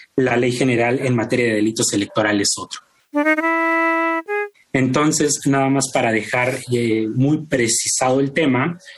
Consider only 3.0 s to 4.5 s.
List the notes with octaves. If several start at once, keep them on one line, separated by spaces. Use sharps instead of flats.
D4
D#4
D#4
E4
G#4